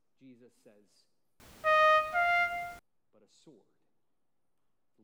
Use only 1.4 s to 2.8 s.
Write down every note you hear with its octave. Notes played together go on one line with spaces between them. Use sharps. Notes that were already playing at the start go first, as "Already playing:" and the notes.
D#5
F5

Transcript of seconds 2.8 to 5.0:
but a sword. The